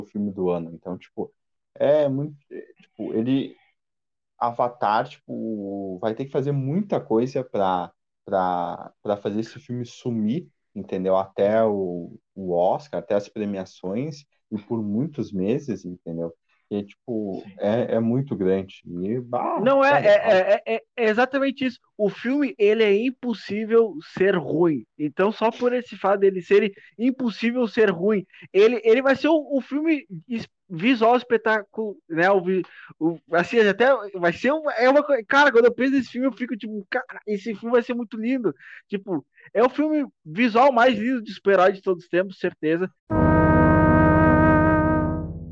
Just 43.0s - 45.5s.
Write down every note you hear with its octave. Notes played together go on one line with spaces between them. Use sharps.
G1 E2 D#4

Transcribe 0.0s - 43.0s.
filme do ano. Então, tipo, é muito. É, tipo, ele Avatar, tipo, vai ter que fazer muita coisa para para fazer esse filme sumir, entendeu? Até o, o Oscar, até as premiações, e por muitos meses, entendeu? E, tipo, é, é muito grande. E, bah, Não, é, é, é, é, exatamente isso. O filme, ele é impossível ser ruim. Então, só por esse fato dele ser impossível ser ruim, ele, ele vai ser o, o filme visual espetáculo, né? O, o, assim, até vai ser uma, é uma cara, quando eu penso nesse filme, eu fico tipo, cara, esse filme vai ser muito lindo. Tipo, é o filme visual mais lindo de super-herói de todos os tempos, certeza.